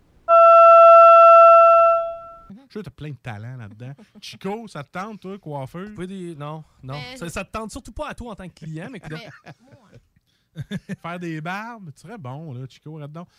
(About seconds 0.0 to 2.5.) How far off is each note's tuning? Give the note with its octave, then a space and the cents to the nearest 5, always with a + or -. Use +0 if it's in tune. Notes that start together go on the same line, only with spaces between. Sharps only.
E5 +30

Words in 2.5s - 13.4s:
Mm-hmm. Je suis sûr que t'as plein de talent là-dedans. Chico, ça te tente, toi, coiffeuse? Des... Non, non. Mais- Ça, ça te tente surtout pas à toi en tant que client, mais, Mais, faire des barbes, tu serais bon, là, Chico, là-dedans.